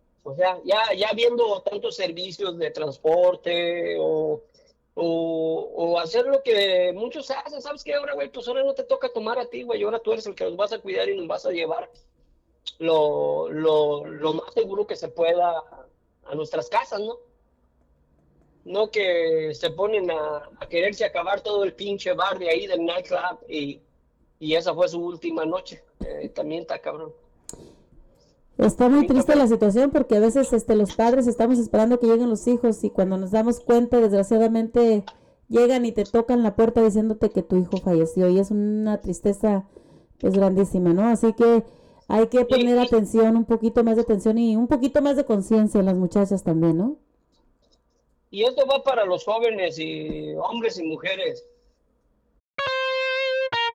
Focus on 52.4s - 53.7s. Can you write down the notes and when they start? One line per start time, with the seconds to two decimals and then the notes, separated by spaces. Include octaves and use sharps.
52.59 C#5
52.67 C5
53.53 A#4